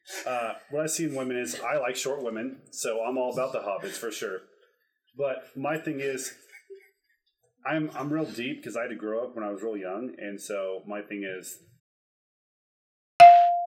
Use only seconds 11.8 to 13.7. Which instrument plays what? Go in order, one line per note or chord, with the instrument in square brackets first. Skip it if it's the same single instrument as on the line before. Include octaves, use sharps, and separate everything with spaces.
[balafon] F5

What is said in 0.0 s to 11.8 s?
uh, what I see in women is I like short women, so I'm all about the hobbits for sure. But my thing is, I'm I'm real deep because I had to grow up when I was real young, and so my thing is